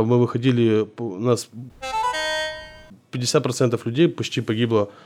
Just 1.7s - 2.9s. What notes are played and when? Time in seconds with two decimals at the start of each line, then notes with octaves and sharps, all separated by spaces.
1.82 C4
1.93 A4
2.03 B4
2.13 D#4